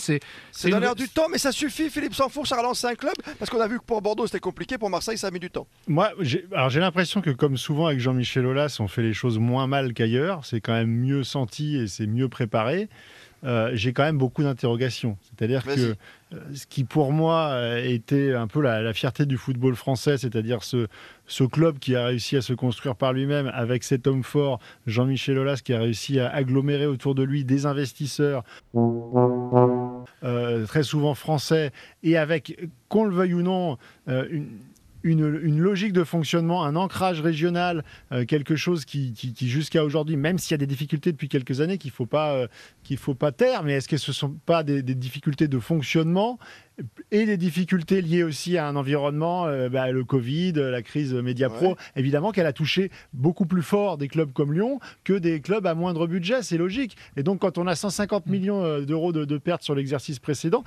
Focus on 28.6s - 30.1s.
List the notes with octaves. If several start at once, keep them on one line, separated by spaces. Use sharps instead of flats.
A#2
B2
B2